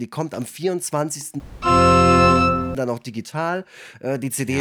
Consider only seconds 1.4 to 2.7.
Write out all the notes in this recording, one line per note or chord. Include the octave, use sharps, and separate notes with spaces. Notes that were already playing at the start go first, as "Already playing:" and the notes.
F2 C3 F4 E6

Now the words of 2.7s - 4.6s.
dann auch digital. Äh, die CD ja.